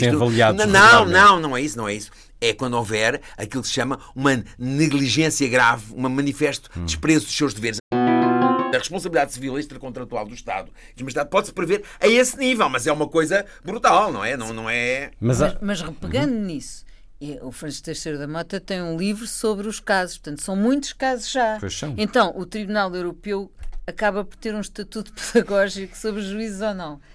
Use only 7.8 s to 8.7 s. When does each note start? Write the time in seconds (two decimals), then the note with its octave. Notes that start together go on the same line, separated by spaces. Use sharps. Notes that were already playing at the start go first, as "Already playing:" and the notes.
7.92 B2
8.07 E4
8.22 F4
8.42 C4
8.59 C#5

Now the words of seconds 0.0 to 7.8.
Fossem avaliados não, não, não é isso, não é isso é quando houver aquilo que se chama uma negligência grave, um manifesto hum. desprezo dos seus deveres.